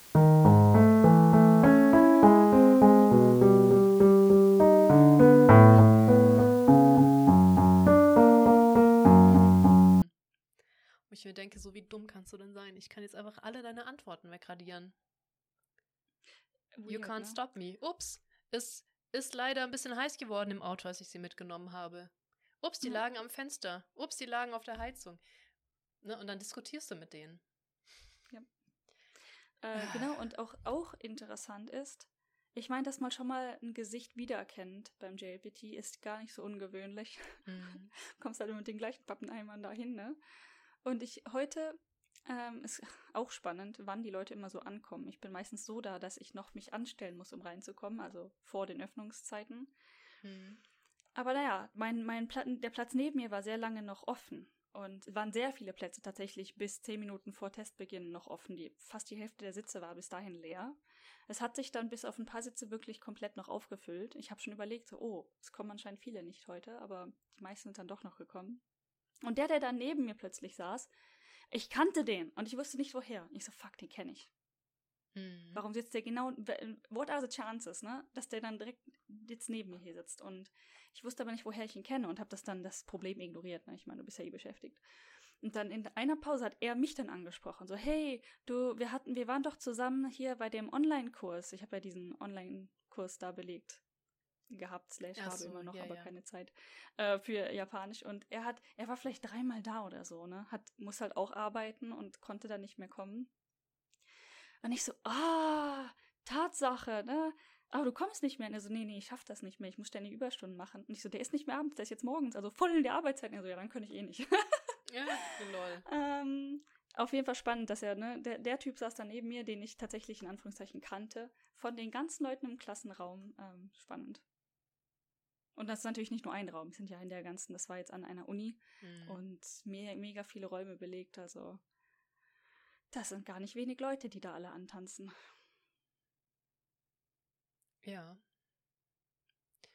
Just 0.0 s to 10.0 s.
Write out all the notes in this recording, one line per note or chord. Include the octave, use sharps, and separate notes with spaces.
D#3
G#2
A3
E3
A3
C#4
E4
G#3
C4
G#3
B2
G3
G3
G3
G3
D#4
D3
B3
A2
A2
B3
B3
C#3
C#3
F#2
F#2
D4
A#3
A#3
A#3
F#2
F#2
F#2